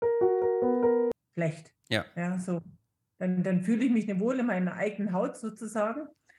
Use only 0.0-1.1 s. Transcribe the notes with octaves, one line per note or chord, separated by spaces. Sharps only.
A#4
F#4
A#4
B3
A#4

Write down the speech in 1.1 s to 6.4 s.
schlecht. Ja. Ja, so dann, dann fühle ich mich nicht wohl in meiner eigenen Haut sozusagen.